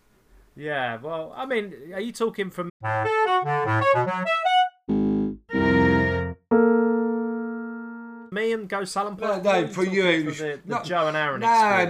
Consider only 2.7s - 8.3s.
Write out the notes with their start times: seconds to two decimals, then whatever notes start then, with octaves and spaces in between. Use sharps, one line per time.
2.84 A2
3.05 A4
3.26 F#4
3.45 D3
3.65 A2
3.81 C#5
3.94 B2
4.07 F#3
4.26 E5
4.45 F#5
4.88 G#1
5.53 C2 F2 C3 A#4
6.51 A#3 A4